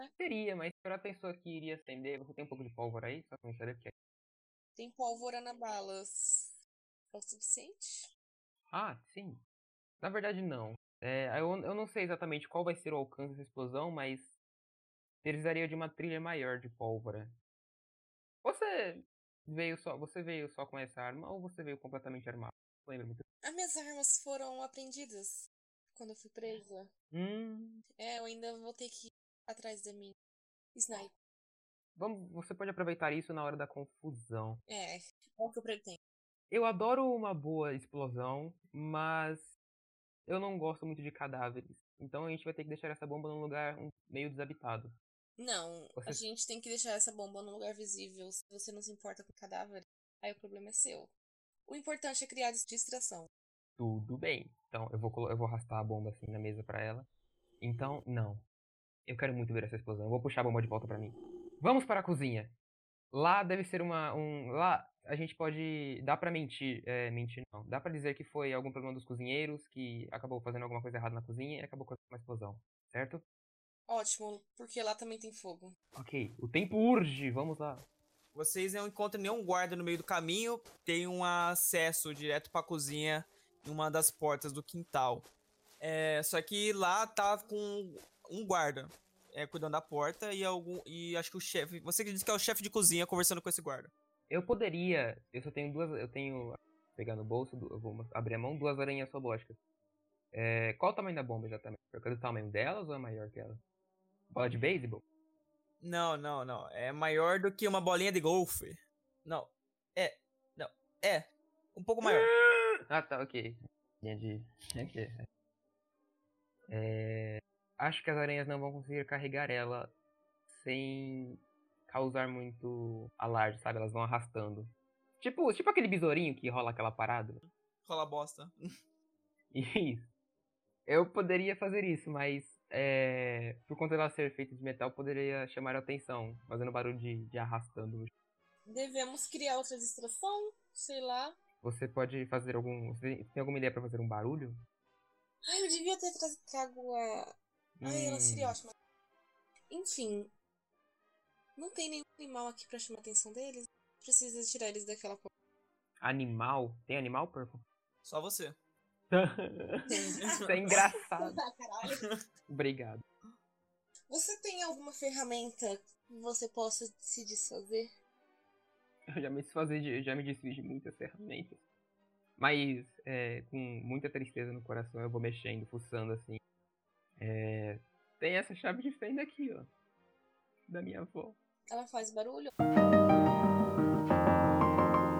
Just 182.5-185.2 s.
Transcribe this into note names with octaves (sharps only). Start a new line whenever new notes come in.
D#3 F5
G2 D#5
G2 D#5
D#3 G5
D#3 A#5
G2
G2
D#3
D#3
F2
F2
D#3
D#3 C6
F2 C6
C6